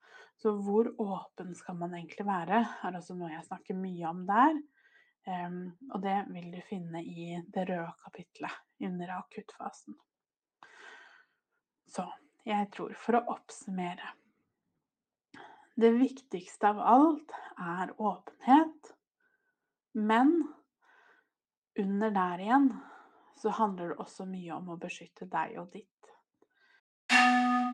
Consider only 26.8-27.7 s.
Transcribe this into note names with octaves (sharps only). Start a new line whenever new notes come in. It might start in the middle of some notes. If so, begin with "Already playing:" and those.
B3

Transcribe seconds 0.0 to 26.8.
Så hvor åpen skal man egentlig være, er også noe jeg snakker mye om der. Um, og det vil du finne i det røde kapitlet under akuttfasen. Så jeg tror, for å oppsummere Det viktigste av alt er åpenhet. Men under der igjen så handler det også mye om å beskytte deg og ditt.